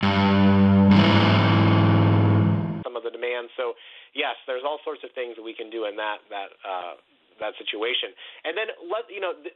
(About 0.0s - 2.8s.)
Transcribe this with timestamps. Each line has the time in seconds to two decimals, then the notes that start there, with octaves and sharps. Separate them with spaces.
0.03 G2
0.91 G#2 E3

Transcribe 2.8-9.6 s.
some of the demands. So yes, there's all sorts of things that we can do in that that. Uh, that situation. And then let you know